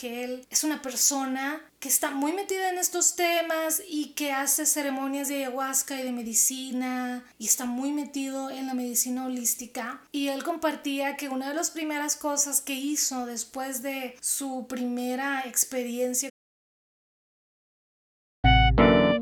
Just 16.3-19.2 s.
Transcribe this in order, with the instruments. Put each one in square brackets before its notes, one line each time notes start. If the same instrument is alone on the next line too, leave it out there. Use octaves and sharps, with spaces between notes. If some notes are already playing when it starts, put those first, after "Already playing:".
[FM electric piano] A1 C3 [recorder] F#5
[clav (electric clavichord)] F#2 D3 E3 [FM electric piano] A#3 [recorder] D5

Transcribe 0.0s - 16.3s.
que él es una persona que está muy metida en estos temas y que hace ceremonias de ayahuasca y de medicina y está muy metido en la medicina holística. Y él compartía que una de las primeras cosas que hizo después de su primera experiencia